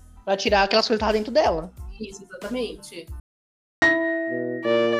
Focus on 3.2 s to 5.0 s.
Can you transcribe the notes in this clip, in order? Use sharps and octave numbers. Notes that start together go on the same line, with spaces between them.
E4 A#6
B2
A#2 D5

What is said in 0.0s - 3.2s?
Pra tirar aquelas coisas que estavam dentro dela. Isso, exatamente.